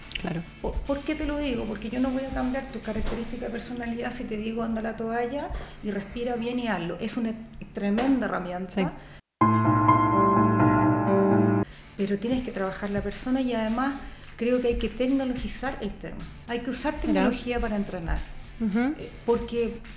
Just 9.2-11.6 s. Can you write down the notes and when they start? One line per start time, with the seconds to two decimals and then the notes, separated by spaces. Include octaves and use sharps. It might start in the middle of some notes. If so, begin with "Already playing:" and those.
9.41 A2 C6
9.65 B1
9.88 B1 C6
10.12 G3
10.36 A2
10.59 B1
10.83 B1
11.07 G3
11.31 A2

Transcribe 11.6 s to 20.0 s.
pero tienes que trabajar la persona y además creo que hay que tecnologizar el tema. Hay que usar tecnología para entrenar. Eh, Porque,